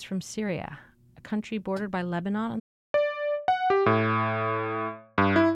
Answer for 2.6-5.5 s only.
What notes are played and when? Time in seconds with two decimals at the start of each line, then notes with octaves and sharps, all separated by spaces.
2.94 D5
3.48 F#5
3.70 G4
3.86 A2
5.18 G2
5.36 E4